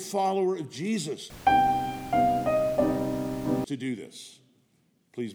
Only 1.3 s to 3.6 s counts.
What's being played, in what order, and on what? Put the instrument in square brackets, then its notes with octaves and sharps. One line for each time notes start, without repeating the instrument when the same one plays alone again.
[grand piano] C3 G3 B3 D#4 [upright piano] G5
[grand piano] C3 G3 B3 D#4 [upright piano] F5
[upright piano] D#5
[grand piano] C3 G3 B3 D#4 [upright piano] D5
[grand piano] C3 G3 B3 D#4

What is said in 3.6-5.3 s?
to do this. Please